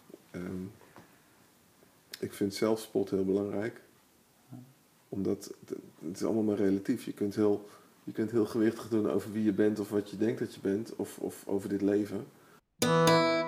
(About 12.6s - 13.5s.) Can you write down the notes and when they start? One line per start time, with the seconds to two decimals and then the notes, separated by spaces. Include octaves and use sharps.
12.82 E3 B3
13.07 E4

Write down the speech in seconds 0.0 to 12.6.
ehm, ik vind zelfspot heel belangrijk. Omdat het, het is allemaal maar relatief. Je kunt, heel, je kunt heel gewichtig doen over wie je bent of wat je denkt dat je bent. Of, of over dit leven.